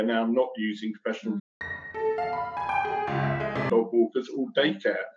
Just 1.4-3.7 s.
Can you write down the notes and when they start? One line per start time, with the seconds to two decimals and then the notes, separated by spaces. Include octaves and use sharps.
1.61 A#6
1.94 A4
2.18 F5
2.33 B5
2.57 G#5
2.69 G5
2.85 G#4
3.07 C#2
3.23 E5
3.40 G#3
3.56 C3